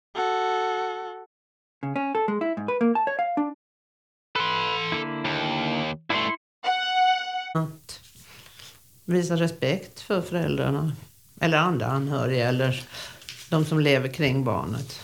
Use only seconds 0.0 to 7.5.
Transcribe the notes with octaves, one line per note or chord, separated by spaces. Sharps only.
F#4 A4
C#3
C#4
A4
G#3
E4
G#2
B4
A#3
A5
C#5
F5
D4
A4 B4 C6
D3 A#3 E4
D#2
G2 A3 E4 C6
F#5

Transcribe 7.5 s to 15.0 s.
att visa respekt för föräldrarna. Eller andra anhöriga eller de som lever kring barnet.